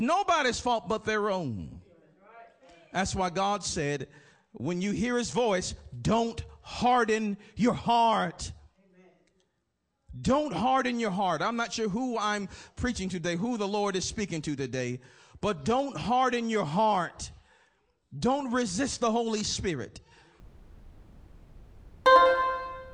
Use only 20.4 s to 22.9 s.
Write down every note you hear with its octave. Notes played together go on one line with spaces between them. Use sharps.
C5
F4
C5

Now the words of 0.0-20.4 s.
nobody's fault but their own. That's why God said, when you hear his voice, don't harden your heart. Don't harden your heart. I'm not sure who I'm preaching today, who the Lord is speaking to today, but don't harden your heart. Don't resist the Holy Spirit.